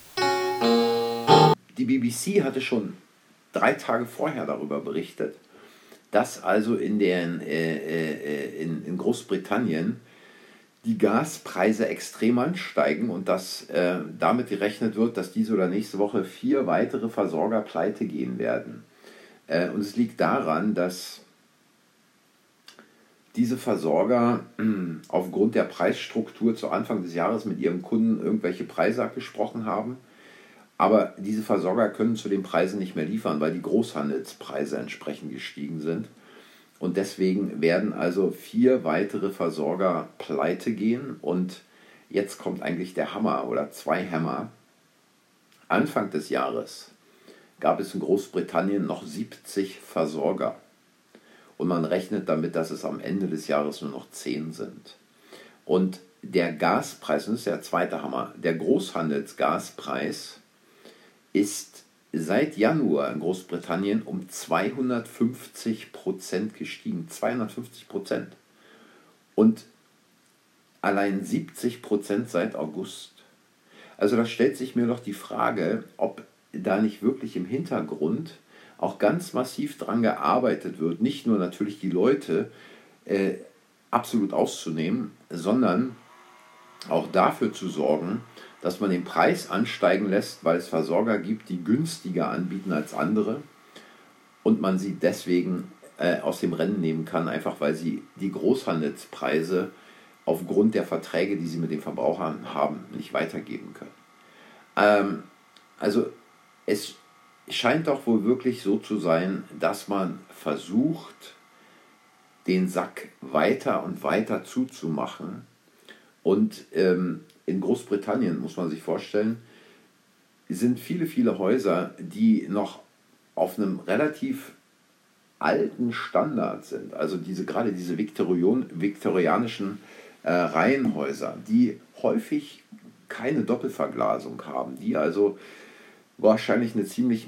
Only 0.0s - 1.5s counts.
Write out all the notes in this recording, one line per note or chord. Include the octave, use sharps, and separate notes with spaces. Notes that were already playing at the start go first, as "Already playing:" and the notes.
C#4 F#4
A#2 A#3
D3 D#3 F3 G3 A#3 C#4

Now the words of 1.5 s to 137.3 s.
die BBC hatte schon drei Tage vorher darüber berichtet, dass also in, den, äh, äh, in, in, Großbritannien die Gaspreise extrem ansteigen und dass äh, damit gerechnet wird, dass diese oder nächste Woche vier weitere Versorger pleite gehen werden. Äh, und es liegt daran, dass diese Versorger aufgrund der Preisstruktur zu Anfang des Jahres mit ihren Kunden irgendwelche Preise abgesprochen haben. Aber diese Versorger können zu den Preisen nicht mehr liefern, weil die Großhandelspreise entsprechend gestiegen sind. Und deswegen werden also vier weitere Versorger pleite gehen. Und jetzt kommt eigentlich der Hammer oder zwei Hämmer. Anfang des Jahres gab es in Großbritannien noch 70 Versorger. Und man rechnet damit, dass es am Ende des Jahres nur noch 10 sind. Und der Gaspreis, das ist der zweite Hammer, der Großhandelsgaspreis ist seit Januar in Großbritannien um 250 Prozent gestiegen. 250 Prozent. Und allein 70 Prozent seit August. Also da stellt sich mir doch die Frage, ob da nicht wirklich im Hintergrund auch ganz massiv dran gearbeitet wird, nicht nur natürlich die Leute äh, absolut auszunehmen, sondern auch dafür zu sorgen, dass man den Preis ansteigen lässt, weil es Versorger gibt, die günstiger anbieten als andere und man sie deswegen äh, aus dem Rennen nehmen kann, einfach weil sie die Großhandelspreise aufgrund der Verträge, die sie mit den Verbrauchern haben, nicht weitergeben können. Ähm, also es scheint doch wohl wirklich so zu sein, dass man versucht, den Sack weiter und weiter zuzumachen und ähm, in Großbritannien, muss man sich vorstellen, sind viele, viele Häuser, die noch auf einem relativ alten Standard sind. Also diese, gerade diese Viktorion, viktorianischen äh, Reihenhäuser, die häufig keine Doppelverglasung haben, die also wahrscheinlich eine ziemlich